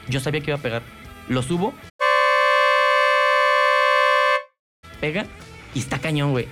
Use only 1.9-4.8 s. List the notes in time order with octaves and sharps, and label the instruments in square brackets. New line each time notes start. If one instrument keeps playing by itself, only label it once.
[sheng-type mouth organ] C5 D5 C#6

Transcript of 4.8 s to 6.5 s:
pega y está cañón, güey.